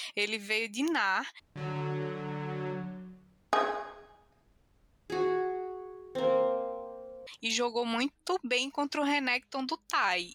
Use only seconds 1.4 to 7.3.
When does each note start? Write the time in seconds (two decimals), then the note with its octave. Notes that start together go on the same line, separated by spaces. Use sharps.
1.56 D3 F#3
3.53 G#4
5.10 F#4 G#4
6.15 A#3 C4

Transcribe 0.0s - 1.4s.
ele veio de Nar